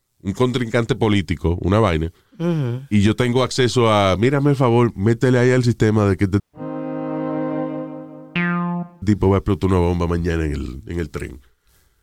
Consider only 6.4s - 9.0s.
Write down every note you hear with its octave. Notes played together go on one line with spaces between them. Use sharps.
D#3 C4
F3